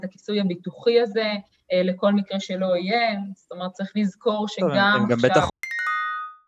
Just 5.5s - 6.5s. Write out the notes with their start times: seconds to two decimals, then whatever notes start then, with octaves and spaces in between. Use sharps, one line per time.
5.63 C7
5.71 A#6
5.79 F#6
5.87 D#6